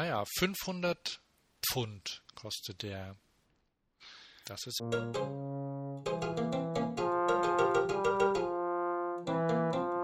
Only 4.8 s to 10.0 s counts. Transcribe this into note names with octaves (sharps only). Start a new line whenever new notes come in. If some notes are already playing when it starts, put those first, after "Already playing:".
Already playing: A#2
A#4 C#5
C#3 G#4 C5
E3 G#4 C5
F4 G#4
A#3
C4
A#3 C#4
F3 F4 G#4
A#4 C#5
G#4 C5
G4 A#4
G4 A#4
G3 F4 G#4
G4 A#4
G4 A#4
F3 F4 G#4
E3 C4
A#3
F3 C4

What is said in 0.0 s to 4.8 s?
ja, 500 Pfund kostet der. Das ist